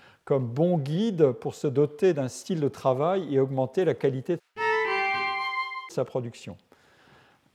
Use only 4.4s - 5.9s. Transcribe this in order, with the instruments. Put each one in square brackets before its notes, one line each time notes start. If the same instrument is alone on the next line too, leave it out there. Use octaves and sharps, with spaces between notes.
[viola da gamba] A4 [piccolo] A#5
[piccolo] B5
[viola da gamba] G4 [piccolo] C6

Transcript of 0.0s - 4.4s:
comme bon guide pour se doter d'un style de travail et augmenter la qualité de